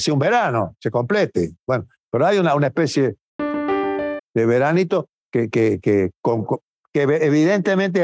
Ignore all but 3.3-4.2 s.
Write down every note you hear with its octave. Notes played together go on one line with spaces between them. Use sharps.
D4
D4
G4
D4
D5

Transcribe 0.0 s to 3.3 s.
sea un verano, se complete. Bueno, pero hay una, una especie